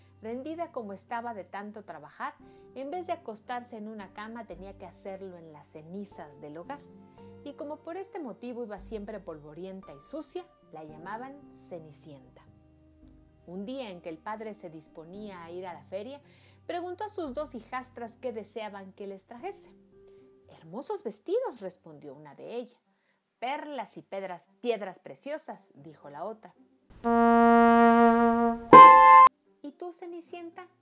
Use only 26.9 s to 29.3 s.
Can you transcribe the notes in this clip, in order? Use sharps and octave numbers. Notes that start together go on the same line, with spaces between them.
A#3
C5 A5